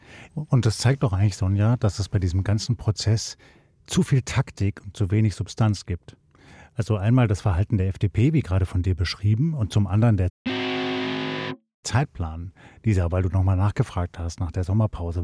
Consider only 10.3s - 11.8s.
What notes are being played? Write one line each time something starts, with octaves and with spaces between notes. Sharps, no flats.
C4 F#4